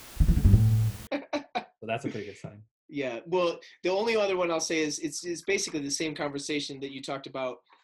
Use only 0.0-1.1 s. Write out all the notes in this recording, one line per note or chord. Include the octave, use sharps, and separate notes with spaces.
D3
E3
D3
G2
A2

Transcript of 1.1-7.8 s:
so that's a pretty good sign. Yeah. Well, the only other one I'll say is it's it's basically the same conversation that you talked about